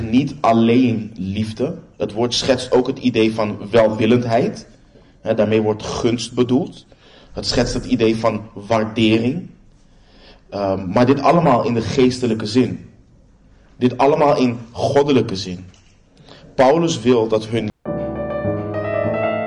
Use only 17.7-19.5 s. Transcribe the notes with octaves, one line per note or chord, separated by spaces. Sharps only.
D2 C3 E3 G3 D5
D5
D5
G#2 E3 G#3
D#5
E5
D5
A2 E3 A3 D#5
E5
F5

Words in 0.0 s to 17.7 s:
niet alleen liefde. Het woord schetst ook het idee van welwillendheid. daarmee wordt gunst bedoeld. Het schetst het idee van waardering. Ehm, maar dit allemaal in de geestelijke zin. Dit allemaal in goddelijke zin. Paulus wil dat hun